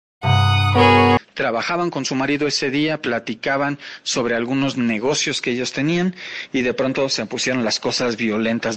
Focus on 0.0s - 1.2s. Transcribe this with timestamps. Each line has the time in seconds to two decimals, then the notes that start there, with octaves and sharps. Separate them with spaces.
0.23 G2 C3 F#5 D#6
0.75 B3 F#4 G#4 A#4 C#5 B5 D7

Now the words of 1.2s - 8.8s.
trabajaban con su marido ese día, platicaban sobre algunos negocios que ellos tenían y de pronto se pusieron las cosas violentas.